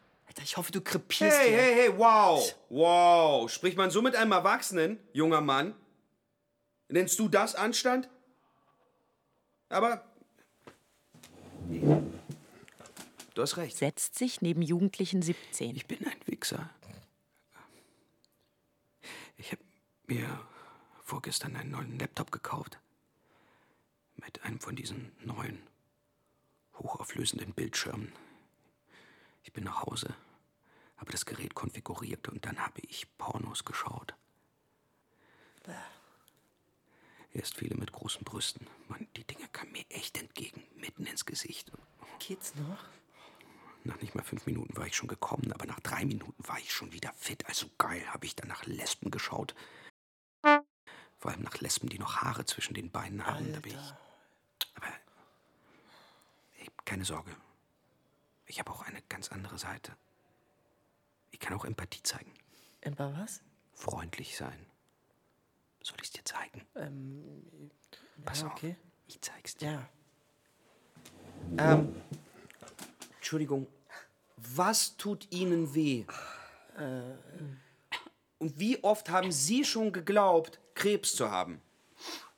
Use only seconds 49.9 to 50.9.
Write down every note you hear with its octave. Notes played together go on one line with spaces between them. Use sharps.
D4